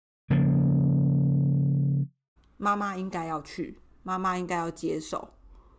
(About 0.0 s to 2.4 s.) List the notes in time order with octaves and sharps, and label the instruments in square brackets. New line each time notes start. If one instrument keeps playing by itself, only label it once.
[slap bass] C#3 F3 A#3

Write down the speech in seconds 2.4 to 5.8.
妈妈应该要去，妈妈应该要接手，